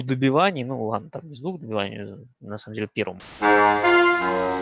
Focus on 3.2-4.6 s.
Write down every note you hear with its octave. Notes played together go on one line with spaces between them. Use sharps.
G#2
F4
F#2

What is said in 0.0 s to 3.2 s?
добиваний, ну ладно, там с двух добиваний, на самом деле первым